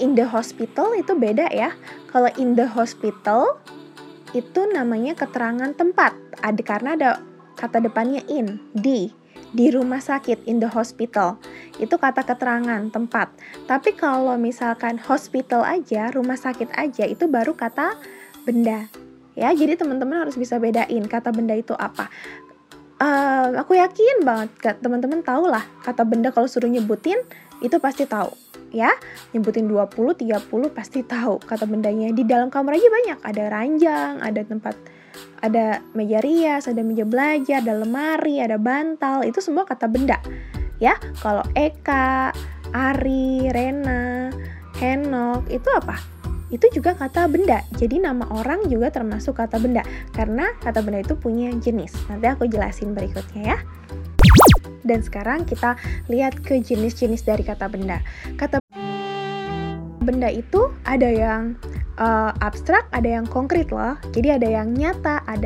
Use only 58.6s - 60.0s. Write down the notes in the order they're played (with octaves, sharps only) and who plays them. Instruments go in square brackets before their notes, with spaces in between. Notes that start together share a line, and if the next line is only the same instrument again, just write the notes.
[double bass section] D3 G#3 [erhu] G4
[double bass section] D2 E3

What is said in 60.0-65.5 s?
benda itu ada yang uh, abstrak, ada yang konkret loh. Jadi ada yang nyata, ada